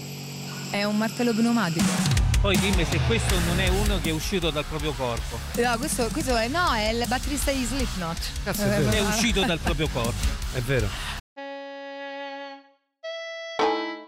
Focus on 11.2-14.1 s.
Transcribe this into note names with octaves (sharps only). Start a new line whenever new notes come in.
C#4
E5
A3 D#4 E4 G#5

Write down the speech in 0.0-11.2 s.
È un martello pneumatico. Poi dimmi se questo non è uno che è uscito dal proprio corpo. No, questo, questo è, no, è il batterista di Slipknot. Cazzo, è vero. È uscito dal proprio corpo. È vero.